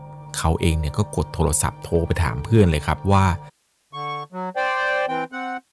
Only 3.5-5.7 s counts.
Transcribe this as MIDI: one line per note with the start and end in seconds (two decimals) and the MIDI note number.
3.93 4.23 50
3.93 4.23 85
4.32 4.49 54
4.56 5.06 72
4.56 5.06 74
4.56 5.06 79
5.08 5.24 52
5.08 5.24 60
5.08 5.24 79
5.32 5.57 60
5.32 5.57 78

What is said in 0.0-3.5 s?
เขาเองเนี่ยก็กดโทรศัพท์โทรไปถามเพื่อนเลยครับว่า